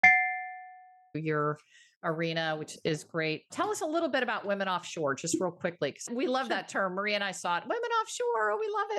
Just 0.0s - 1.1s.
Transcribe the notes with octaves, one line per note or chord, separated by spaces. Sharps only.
F#5 A6 C7 D7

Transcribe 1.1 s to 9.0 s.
your arena, which is great. Tell us a little bit about women offshore, just real quickly, because we love that term. Maria and I saw it. Women offshore. Oh, we love